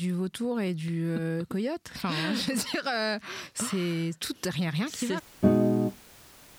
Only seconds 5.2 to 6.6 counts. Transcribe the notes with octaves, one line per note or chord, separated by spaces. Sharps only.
B2 G#3 D#4 F#4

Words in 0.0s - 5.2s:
du vautour et du euh, coyote. Enfin, je veux dire, euh, c'est tout, rien, rien qui C'est va.